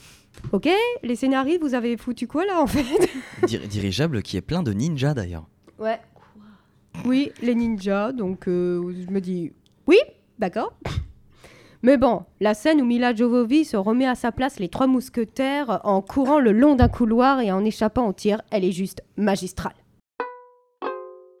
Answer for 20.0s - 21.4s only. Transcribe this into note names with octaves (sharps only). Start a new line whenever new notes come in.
B4
F#4 G#4 C5